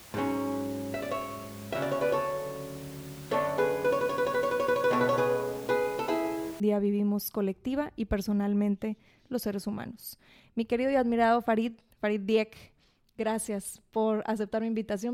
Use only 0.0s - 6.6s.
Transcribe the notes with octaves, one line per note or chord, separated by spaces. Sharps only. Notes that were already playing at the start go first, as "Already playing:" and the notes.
G#2 F#3 C#4
E5
D5
C#5 E5
D2 C#3 F#3 C#4 E5
D5
C#5
B4 D5
A4 C#5
F#2 D3 A3 D4 A4 C#5
G#4 B4
B4
C#5
B4
C#5
B4
C#5
B4
C#5
B4
C#5
B4
C#5
B4
C#2 B2 A3 C#5
B4
C#5
G#4 B4
G#4 B4
A4
E4 G#4